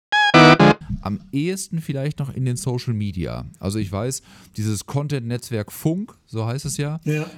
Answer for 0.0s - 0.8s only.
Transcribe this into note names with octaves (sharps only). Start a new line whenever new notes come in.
G#5
D#3 B3 E4 F#5 D6
D3 F3 G#3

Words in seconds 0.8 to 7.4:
Am ehesten vielleicht noch in den Social Media. Also ich weiß, dieses Content-Netzwerk Funk, so heißt es ja, ja.